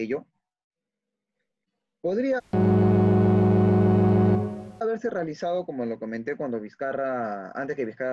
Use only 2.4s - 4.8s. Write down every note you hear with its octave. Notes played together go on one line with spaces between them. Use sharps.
G#2 F#3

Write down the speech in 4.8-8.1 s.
haberse realizado, como lo comenté, cuando Vizcarra, antes que Vizcarra